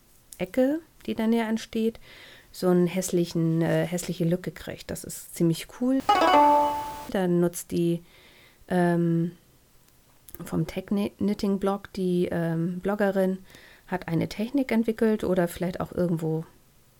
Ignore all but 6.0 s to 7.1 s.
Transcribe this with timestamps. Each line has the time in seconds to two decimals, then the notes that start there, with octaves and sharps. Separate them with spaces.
6.09 G#4
6.15 F#4
6.21 E4
6.27 F#4
6.33 D4